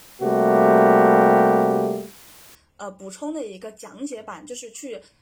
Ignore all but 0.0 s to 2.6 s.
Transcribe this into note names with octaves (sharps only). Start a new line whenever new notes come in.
C3 G3 A3 A#3 F#4 G4